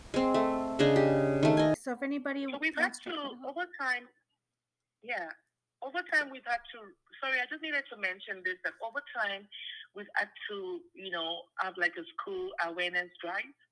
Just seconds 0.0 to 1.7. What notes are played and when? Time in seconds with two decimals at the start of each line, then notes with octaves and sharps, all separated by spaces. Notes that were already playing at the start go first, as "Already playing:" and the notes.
0.14 G#3 C4
0.34 A3
0.79 C#3 D4 G#4 D#5
0.96 G4
1.43 D#3 A3
1.57 D#5 G#5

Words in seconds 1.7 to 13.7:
So if anybody so we've had to over time, yeah, over time we've had to. Sorry, I just needed to mention this that over time we've had to, you know, have like a school awareness drive